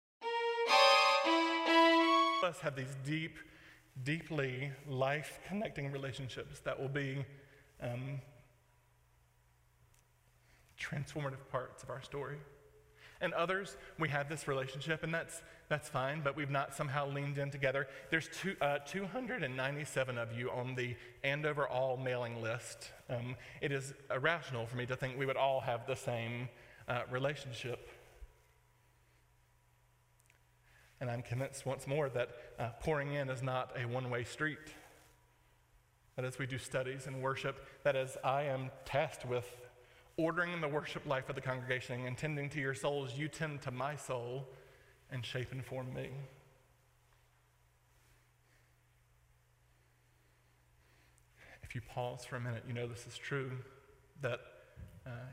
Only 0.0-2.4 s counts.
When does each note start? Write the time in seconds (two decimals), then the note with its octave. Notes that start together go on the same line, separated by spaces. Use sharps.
0.22 A#4
0.67 C#5 D5 G5 A5 C6 D#6
1.24 E4
1.64 E4 B5
2.01 C#6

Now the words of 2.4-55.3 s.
us have these deep, deeply life connecting relationships that will be um, transformative parts of our story. And others, we have this relationship, and that's, that's fine, but we've not somehow leaned in together. There's two, uh, 297 of you on the Andover All mailing list. Um, it is irrational for me to think we would all have the same uh, relationship. And I'm convinced once more that uh, pouring in is not a one way street. That as we do studies and worship, that as I am tasked with ordering the worship life of the congregation and tending to your souls, you tend to my soul and shape and form me. If you pause for a minute, you know this is true that uh,